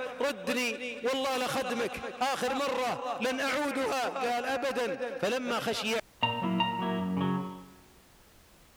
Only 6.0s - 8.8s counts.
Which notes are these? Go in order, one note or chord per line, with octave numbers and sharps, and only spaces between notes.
A#2 A#5
F#3 A#3 E4
A#2 A#5
F#3 A#3 E4
F#2
C#3 F#3